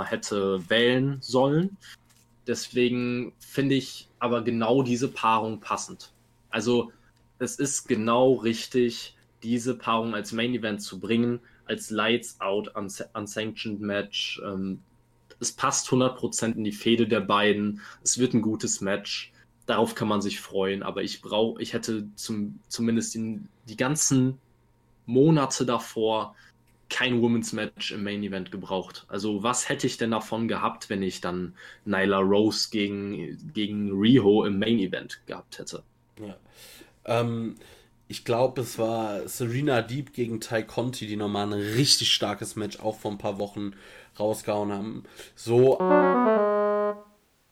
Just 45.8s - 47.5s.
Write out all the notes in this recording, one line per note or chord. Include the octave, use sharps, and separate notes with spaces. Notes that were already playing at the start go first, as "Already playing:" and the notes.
Already playing: F#3
D4
C#4
B3
A3
G#3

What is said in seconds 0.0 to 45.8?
hätte wählen sollen. Deswegen finde ich aber genau diese Paarung passend. Also es ist genau richtig, diese Paarung als Main Event zu bringen, als Lights Out Unsanctioned Match. Ähm, es passt 100% in die Fehde der beiden. Es wird ein gutes Match. Darauf kann man sich freuen. Aber ich brauche, ich hätte zum, zumindest in, die ganzen Monate davor kein Women's Match im Main Event gebraucht. Also was hätte ich denn davon gehabt, wenn ich dann Nyla Rose gegen, gegen Riho im Main Event gehabt hätte? Ja. Ähm, ich glaube, es war Serena Deep gegen Ty Conti, die nochmal ein richtig starkes Match auch vor ein paar Wochen rausgehauen haben. So,